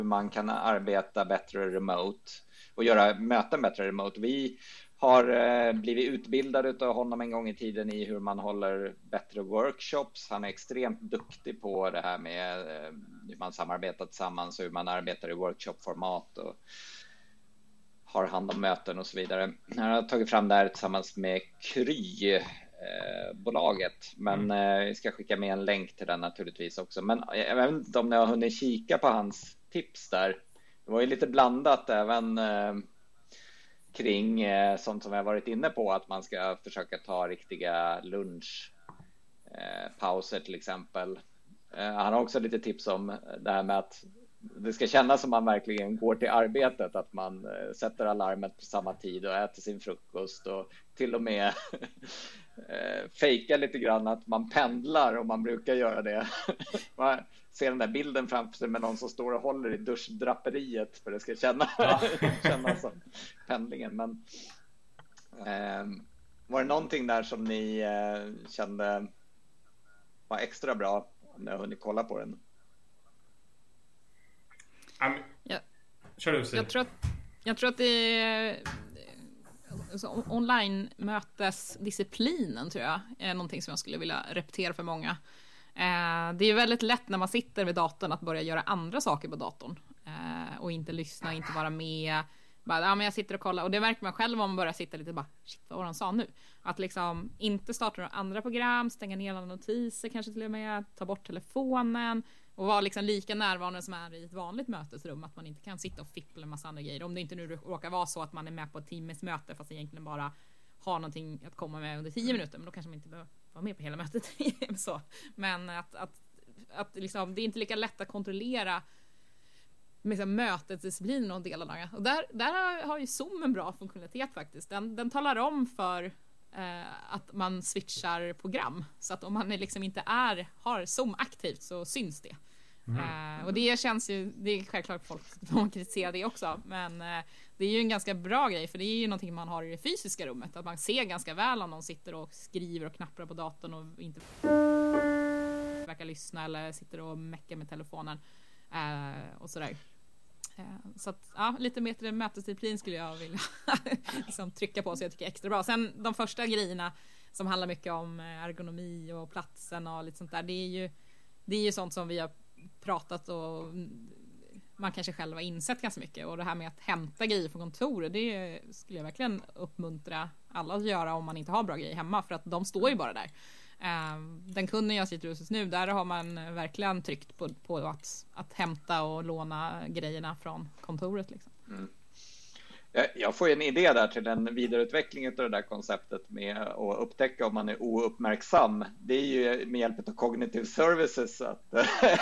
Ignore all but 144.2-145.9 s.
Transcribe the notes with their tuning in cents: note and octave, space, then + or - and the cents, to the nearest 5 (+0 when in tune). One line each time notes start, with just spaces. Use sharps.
D4 +30
D4 -10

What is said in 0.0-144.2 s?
man kan arbeta bättre remote och göra möten bättre remote. Vi har eh, blivit utbildade av honom en gång i tiden i hur man håller bättre workshops. Han är extremt duktig på det här med eh, hur man samarbetar tillsammans och hur man arbetar i workshopformat och har hand om möten och så vidare. Han har tagit fram det här tillsammans med Kry bolaget, men eh, vi ska skicka med en länk till den naturligtvis också. Men jag vet inte om ni har hunnit kika på hans tips där. Det var ju lite blandat även eh, kring eh, sånt som vi har varit inne på, att man ska försöka ta riktiga lunchpauser eh, till exempel. Eh, han har också lite tips om det här med att det ska kännas som man verkligen går till arbetet, att man eh, sätter alarmet på samma tid och äter sin frukost och till och med eh, fejkar lite grann att man pendlar och man brukar göra det. Man ser den där bilden framför sig med någon som står och håller i duschdraperiet för det ska känna, kännas som pendlingen. Men ehm, var det någonting där som ni eh, kände var extra bra ni har hunnit kolla på den? Ja. Kör du. Jag tror att, jag tror att det är alltså, online-mötesdisciplinen tror jag är någonting som jag skulle vilja repetera för många. Eh, det är väldigt lätt när man sitter vid datorn att börja göra andra saker på datorn eh, och inte lyssna, inte vara med. Bara, ja, men jag sitter och kollar och det märker man själv om man börjar sitta lite bara shit vad var han sa nu? Att liksom inte starta några andra program, stänga ner alla notiser kanske till och med, ta bort telefonen och vara liksom lika närvarande som är i ett vanligt mötesrum. Att man inte kan sitta och fippla en massa andra grejer. Om det inte nu råkar vara så att man är med på ett timmes möte fast egentligen bara har någonting att komma med under tio minuter. Men då kanske man inte behöver vara med på hela mötet. så. Men att, att, att liksom, det är inte lika lätt att kontrollera liksom, mötesdisciplinen och delarna. Och där, där har ju Zoom en bra funktionalitet faktiskt. Den, den talar om för eh, att man switchar program. Så att om man liksom inte är, har Zoom aktivt så syns det. Mm. Uh, och det känns ju, det är självklart folk som kritiserar det också, men uh, det är ju en ganska bra grej för det är ju någonting man har i det fysiska rummet, att man ser ganska väl om någon sitter och skriver och knappar på datorn och inte